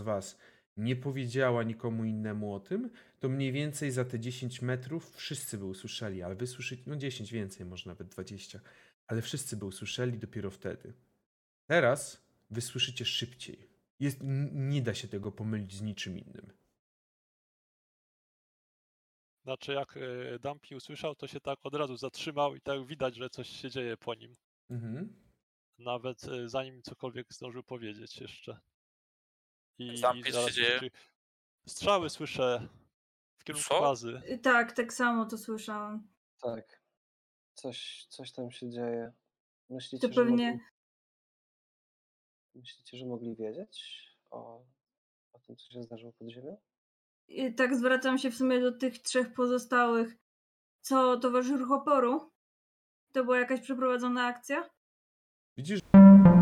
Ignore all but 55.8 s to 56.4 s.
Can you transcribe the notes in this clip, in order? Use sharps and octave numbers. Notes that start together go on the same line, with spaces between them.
G3
F3